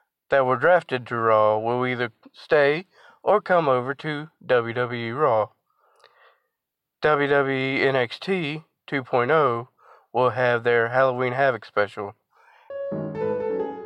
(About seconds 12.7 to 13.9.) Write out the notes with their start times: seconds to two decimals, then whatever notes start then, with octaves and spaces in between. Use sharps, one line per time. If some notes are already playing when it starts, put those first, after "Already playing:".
Already playing: C#5
12.91 F#2 D#3 G#3
13.15 A4
13.21 G#2 B4
13.40 A4
13.50 F#3 C#4
13.59 G#4